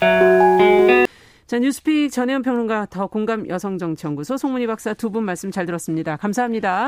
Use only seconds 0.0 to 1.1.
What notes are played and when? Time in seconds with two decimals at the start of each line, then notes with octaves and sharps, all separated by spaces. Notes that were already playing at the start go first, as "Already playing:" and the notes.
0.02 F#3 E5
0.21 F#4
0.40 G#5
0.59 G#3 F#4
0.79 F#4
0.89 B3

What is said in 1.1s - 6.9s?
자, 뉴스픽 전혜연 평론가 더 공감 여성정치연구소 송문희 박사 두 분 말씀 잘 들었습니다. 감사합니다.